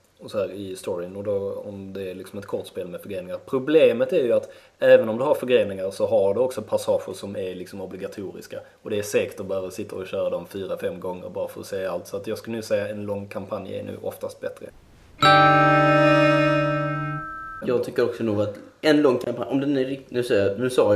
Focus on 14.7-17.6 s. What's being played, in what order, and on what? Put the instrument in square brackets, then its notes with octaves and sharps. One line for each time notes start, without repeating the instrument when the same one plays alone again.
[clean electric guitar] D3 G4 [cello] D#4 [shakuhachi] D5 [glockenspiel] E6 G6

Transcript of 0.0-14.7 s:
och så här i storyn och då om det är liksom ett kort spel med förgreningar. Problemet är ju att även om du har förgreningar så har du också passager som är liksom obligatoriska. Och det är säkert att behöva sitta och köra dem fyra, fem gånger bara för att se allt. Så att jag skulle nu säga en lång kampanj är nu oftast bättre.